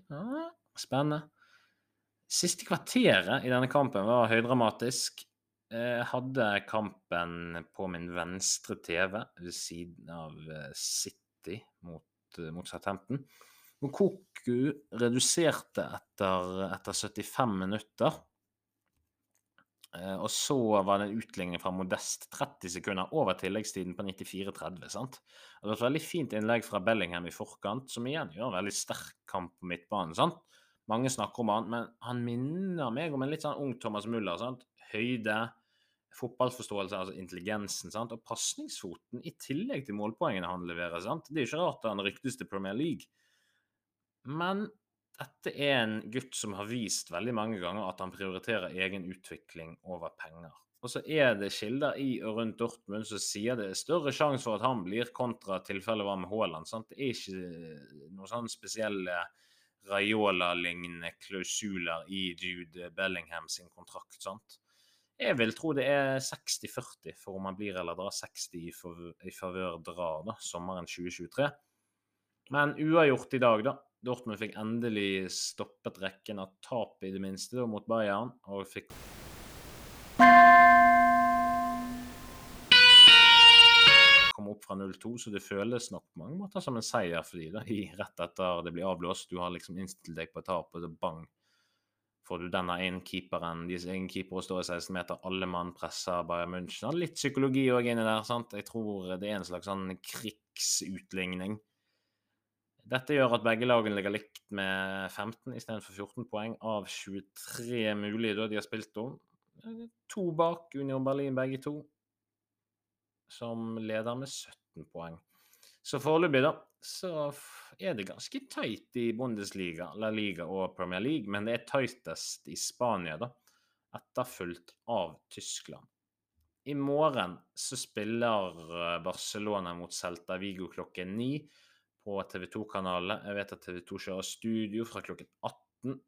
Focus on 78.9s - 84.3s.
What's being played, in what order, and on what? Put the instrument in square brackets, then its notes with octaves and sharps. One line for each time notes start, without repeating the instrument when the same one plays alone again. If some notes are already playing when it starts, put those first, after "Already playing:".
[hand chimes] B3 F5 C6 G6 A6 C7
[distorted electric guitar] B4
A#4
C#5